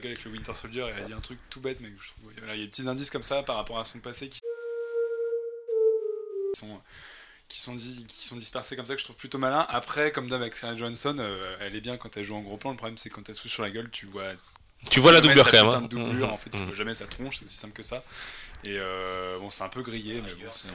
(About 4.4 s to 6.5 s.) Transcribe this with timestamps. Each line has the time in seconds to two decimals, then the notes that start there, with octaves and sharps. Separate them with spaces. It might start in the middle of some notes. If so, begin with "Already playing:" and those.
4.44 A#4
5.68 A#4
5.71 A4
5.99 G#4
6.31 G4